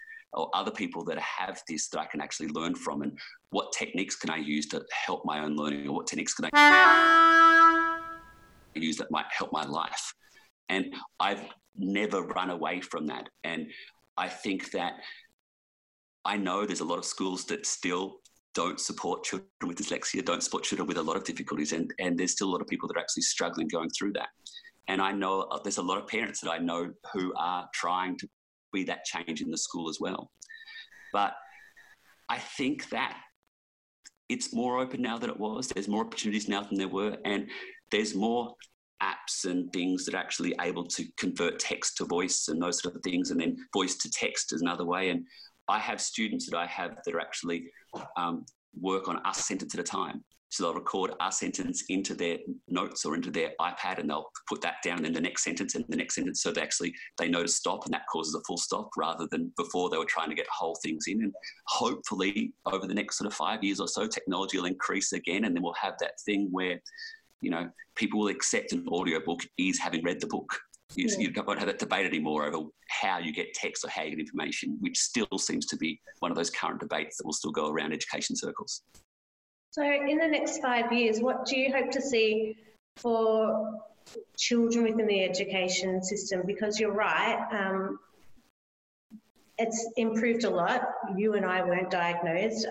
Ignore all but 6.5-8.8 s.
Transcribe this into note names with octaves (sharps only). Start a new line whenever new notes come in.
D4
F#4
E4